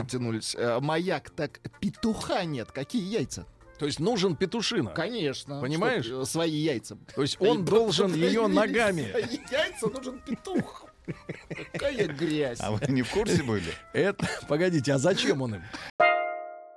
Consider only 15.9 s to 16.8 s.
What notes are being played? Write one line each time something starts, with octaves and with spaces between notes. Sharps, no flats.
D#5 F5